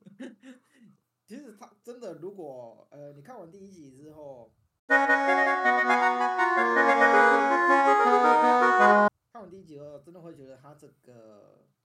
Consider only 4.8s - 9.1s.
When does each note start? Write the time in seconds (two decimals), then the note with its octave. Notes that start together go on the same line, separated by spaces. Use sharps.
4.90 C#4 B4 D#5
5.09 C#4 B4 D#5
5.27 F#4 C#5 F5
5.37 D#5
5.46 F#4 C#5 F5
5.64 B3 D#5 F#5
5.77 D#5 F#5
5.83 B3
5.89 F5 G#5
6.01 F#4 F#5 A#5
6.20 F#4 G#5 B5
6.38 F4 F#5 A#5
6.57 A#3 C#5 F5
6.76 C#4 B4 D#5
6.88 C#5 F5
6.94 A#3
7.00 B4 D#5
7.13 G#4 B4
7.32 C#4
7.50 F4
7.69 C#4
7.87 G#4
7.99 A#4
8.05 B3
8.12 G#4
8.24 D#4 A#4
8.43 B3
8.61 F#4 A#4
8.79 G#3 G#4 B4